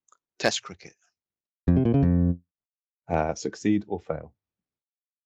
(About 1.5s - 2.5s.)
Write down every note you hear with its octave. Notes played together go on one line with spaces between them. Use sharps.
F2
C3
A#2
C#3
F2